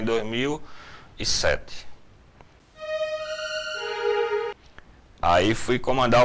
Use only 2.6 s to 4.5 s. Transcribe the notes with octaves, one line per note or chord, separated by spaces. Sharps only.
D#5
F6 F#6
G#4 A#4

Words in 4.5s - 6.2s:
Aí fui comandar